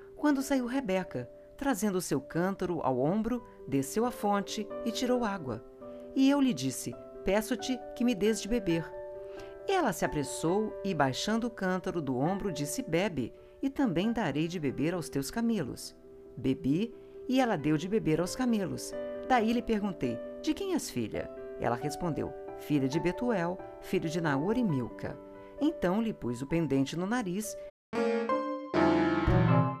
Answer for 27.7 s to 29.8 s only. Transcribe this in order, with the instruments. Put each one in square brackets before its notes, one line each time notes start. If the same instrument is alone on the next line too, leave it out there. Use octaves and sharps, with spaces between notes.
[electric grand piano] A3 A#3 C#4
[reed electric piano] D4 C5 [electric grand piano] C6
[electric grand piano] F2 D3 F3 [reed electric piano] G3 G#5 [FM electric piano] D#4 E4
[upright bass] A#2 E3 [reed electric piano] F#3 D#5
[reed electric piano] C3 D5 G#5 [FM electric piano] C6 E6